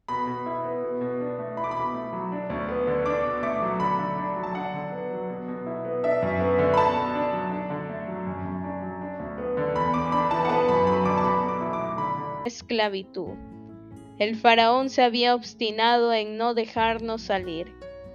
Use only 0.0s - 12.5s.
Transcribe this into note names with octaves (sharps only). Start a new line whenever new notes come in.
B2 B5
B2
E4
B3
B2
B2
D4
A3
E4 B5
D6
B2 B5
A3
F#3
D4
D2
B3
D3
D4 D6
B2
A3 D6
F#3
D3 B5
D3
D4
F#3
A5
D4 F#5
D3
B3
F#3
B2
B2
E4
B3
D4 E5
F#2
B3
D3
B5
B2 A5
B2
D4
F#3
D4
D3
A3
F#3
F#2
F#2
D4
F#3
D4
D2
B3
D3
E2 B5
E2 D6
D4 B5
E3 A5
F#5
B3 A5
F#2 B5
F#3 B5
D3 D6
A5
B2 B5
B2
D6
E4
D6
A3
D3 B5
D3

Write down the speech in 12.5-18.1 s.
esclavitud. El faraón se había obstinado en no dejarnos salir.